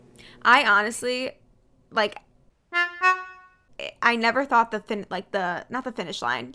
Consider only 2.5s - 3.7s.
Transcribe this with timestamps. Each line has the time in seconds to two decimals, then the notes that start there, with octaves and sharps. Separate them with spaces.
2.74 F4
3.02 F#4